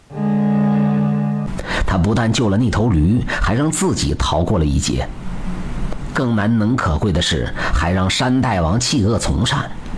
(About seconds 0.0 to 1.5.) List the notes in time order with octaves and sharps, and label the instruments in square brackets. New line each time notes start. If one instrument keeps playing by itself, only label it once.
[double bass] D3 G#3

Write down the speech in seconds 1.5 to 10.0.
他不但救了那头驴，还让自己逃过了一劫。更难能可贵的是，还让山大王弃恶从善，